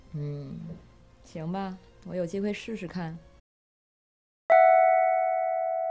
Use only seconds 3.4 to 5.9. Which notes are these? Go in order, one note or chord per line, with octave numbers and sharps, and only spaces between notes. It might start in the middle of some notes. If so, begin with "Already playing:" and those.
E5 F#5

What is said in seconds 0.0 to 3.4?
嗯，行吧，我有机会试试看。